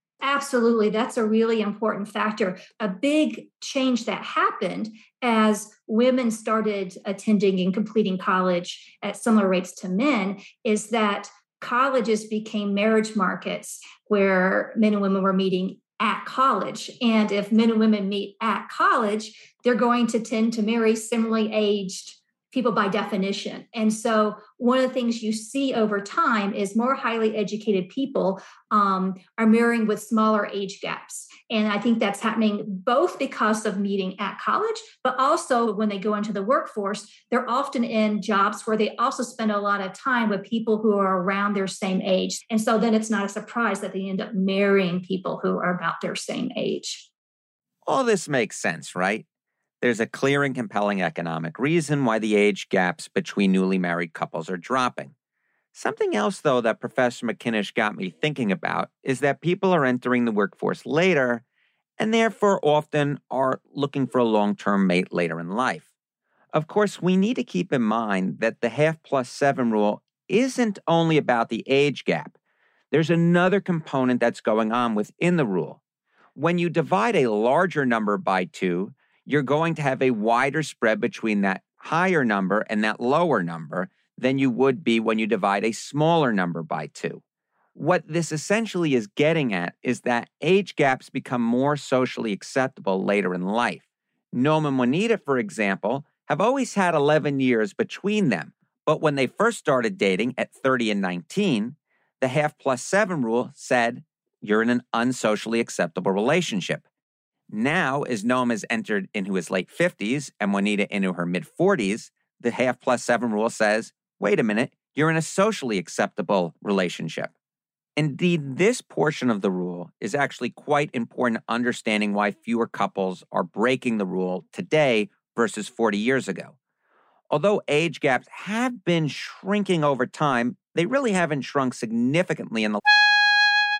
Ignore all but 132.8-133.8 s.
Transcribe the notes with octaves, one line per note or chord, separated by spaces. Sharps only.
G#5